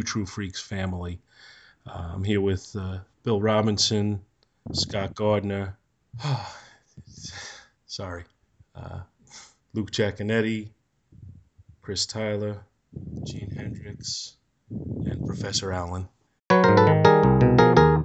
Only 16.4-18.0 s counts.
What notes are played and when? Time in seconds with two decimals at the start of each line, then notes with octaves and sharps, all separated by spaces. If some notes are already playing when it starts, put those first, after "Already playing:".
16.50 F#3 B4 C#5
16.64 G#2 A#4 C5
16.77 A4 B4
16.87 D#3
17.05 G3 G#4 A#4
17.23 C2
17.41 B2
17.58 F3 G#4 A#4
17.77 D#2 G#4 A#4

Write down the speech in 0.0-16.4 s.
True Freaks family. Uh, I'm here with uh, Bill Robinson, Scott Gardner, sorry, uh, Luke Jaconetti, Chris Tyler, Gene Hendricks, and Professor Allen.